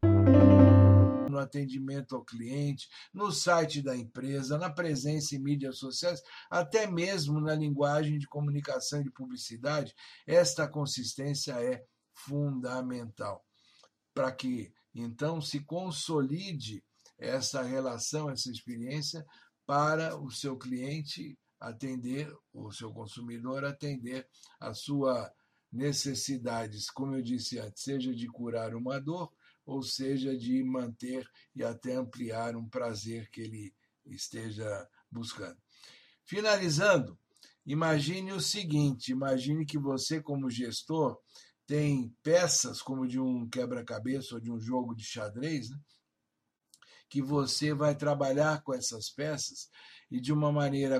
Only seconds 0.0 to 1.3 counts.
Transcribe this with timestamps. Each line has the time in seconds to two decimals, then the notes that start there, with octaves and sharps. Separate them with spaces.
0.03 G2 E4
0.26 C4
0.34 D4
0.40 C4
0.50 D4
0.59 C4
0.67 D4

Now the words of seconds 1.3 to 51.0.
no atendimento ao cliente, no site da empresa, na presença em mídias sociais, até mesmo na linguagem de comunicação e de publicidade, esta consistência é fundamental para que então se consolide essa relação, essa experiência para o seu cliente atender, o seu consumidor atender a sua necessidades, como eu disse antes, seja de curar uma dor, ou seja de manter e até ampliar um prazer que ele esteja buscando. Finalizando, imagine o seguinte: imagine que você, como gestor, tem peças como de um quebra-cabeça ou de um jogo de xadrez, né? que você vai trabalhar com essas peças e de uma maneira